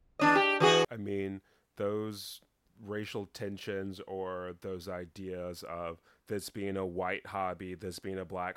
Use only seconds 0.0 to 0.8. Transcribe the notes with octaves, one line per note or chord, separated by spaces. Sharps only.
E2 D4 D#5
G4
E3 F#4 G#4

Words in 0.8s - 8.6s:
I mean, those racial tensions or those ideas of this being a white hobby, this being a black